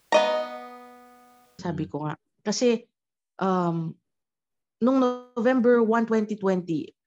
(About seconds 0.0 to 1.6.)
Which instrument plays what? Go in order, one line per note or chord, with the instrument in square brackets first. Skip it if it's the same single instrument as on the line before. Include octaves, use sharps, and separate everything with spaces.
[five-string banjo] B3 D#5 A#5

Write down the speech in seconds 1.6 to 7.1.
Sabi ko nga. Kasi, um, nung November 1, 2020,